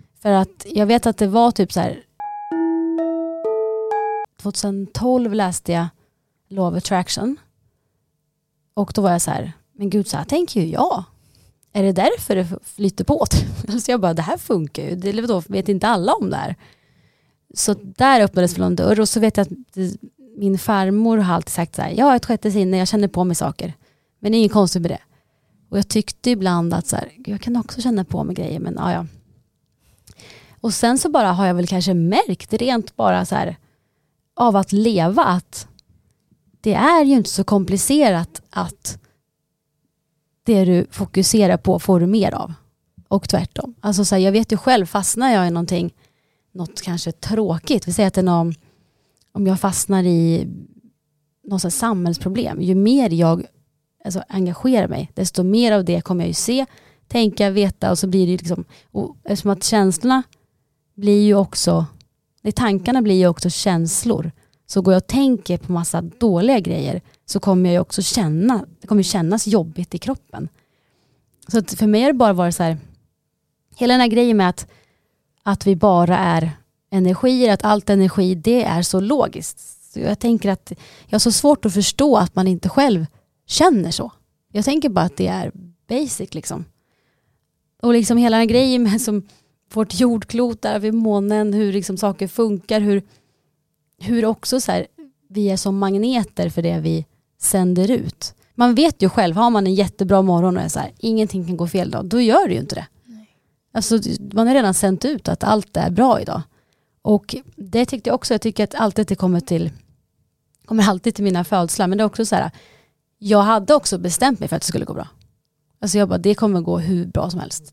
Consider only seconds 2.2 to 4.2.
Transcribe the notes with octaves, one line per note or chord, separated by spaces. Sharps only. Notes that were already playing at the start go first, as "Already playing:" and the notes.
Already playing: G#5
E4
E5
A4
G#5